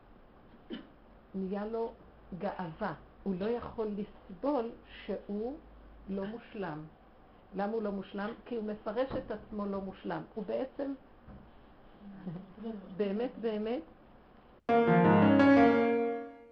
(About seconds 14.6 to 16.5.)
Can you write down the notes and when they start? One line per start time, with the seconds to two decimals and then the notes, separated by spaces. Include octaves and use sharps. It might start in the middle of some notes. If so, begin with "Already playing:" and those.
14.69 A#3
14.87 F3
15.04 G#2
15.22 C#4
15.39 C#4
15.57 A#3